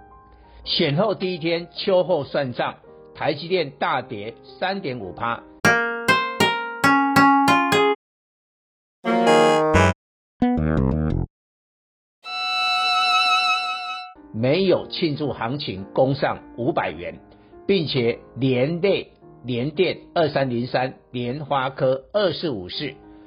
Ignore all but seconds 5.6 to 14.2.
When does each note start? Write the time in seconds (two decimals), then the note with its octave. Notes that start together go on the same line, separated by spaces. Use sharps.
5.65 A#3
6.08 C5
6.40 A#4
6.84 C#4
7.16 C#4
7.48 F4
7.72 G#4
9.05 F3 F#3 A#3
9.27 D#3 G#4
9.74 F#2 E3 G#3 C#4 G4
10.42 B3
10.57 D#2
10.77 C2
10.91 D#2
11.10 F1
12.29 F#5 E6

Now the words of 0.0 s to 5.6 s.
选后第一天秋后算账，台积电大跌三点五趴，